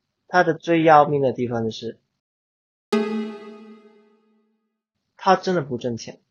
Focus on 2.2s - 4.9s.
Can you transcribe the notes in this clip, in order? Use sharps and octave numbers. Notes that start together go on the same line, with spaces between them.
A3 G#4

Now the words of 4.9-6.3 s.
它真的不挣钱。